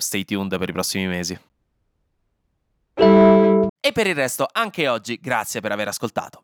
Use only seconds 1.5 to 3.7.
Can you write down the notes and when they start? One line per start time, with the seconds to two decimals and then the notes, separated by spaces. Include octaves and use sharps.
2.99 G3 E4 G4 A4 E5